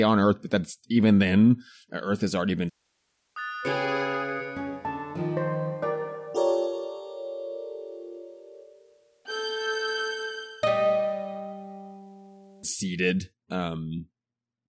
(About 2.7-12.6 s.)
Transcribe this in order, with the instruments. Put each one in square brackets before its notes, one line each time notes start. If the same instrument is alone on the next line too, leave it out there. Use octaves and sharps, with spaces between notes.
[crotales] D#6 F#6 A6
[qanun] C#3 C#4 G4 [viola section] G#4 [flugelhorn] B4 [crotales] C#7 D7
[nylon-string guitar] C#4
[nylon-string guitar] D3 [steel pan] A5
[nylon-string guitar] D#3 F3
[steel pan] C5
[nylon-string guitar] A#4 G5 [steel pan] D5
[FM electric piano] F4 G4 A4 A#4 C#5 D5
[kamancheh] A4 [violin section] G6
[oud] G3 D#5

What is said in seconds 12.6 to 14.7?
seeded um,